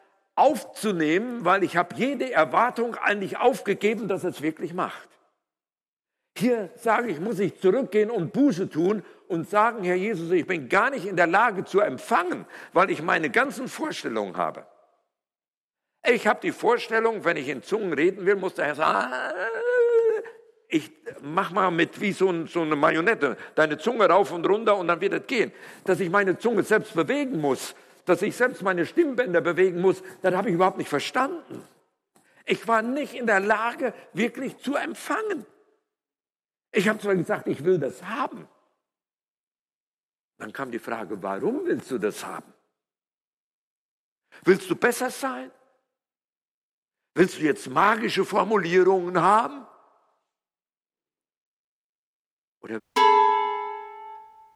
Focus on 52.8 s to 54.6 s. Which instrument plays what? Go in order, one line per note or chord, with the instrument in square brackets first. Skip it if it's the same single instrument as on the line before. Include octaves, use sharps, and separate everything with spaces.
[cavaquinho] G#4 A4 B5